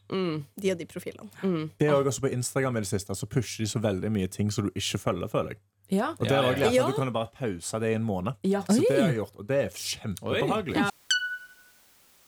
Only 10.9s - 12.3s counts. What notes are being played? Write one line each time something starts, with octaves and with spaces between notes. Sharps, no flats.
F#6